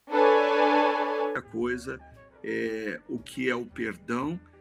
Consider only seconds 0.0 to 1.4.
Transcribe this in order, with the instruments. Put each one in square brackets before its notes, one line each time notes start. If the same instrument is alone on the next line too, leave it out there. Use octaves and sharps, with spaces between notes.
[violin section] D4 A4 B4 C#5 G#5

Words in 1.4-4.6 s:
a coisa, é, o que é o perdão